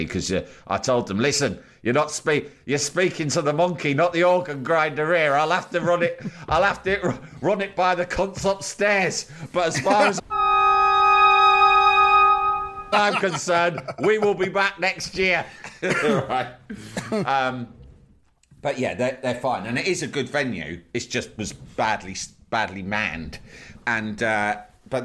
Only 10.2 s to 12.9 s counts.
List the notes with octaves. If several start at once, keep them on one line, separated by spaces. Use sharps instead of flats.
G4 G#5 D#6